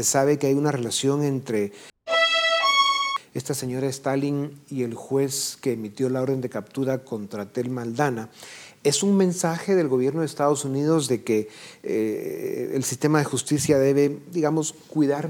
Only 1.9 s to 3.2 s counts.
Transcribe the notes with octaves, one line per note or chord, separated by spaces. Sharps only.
E5
C#6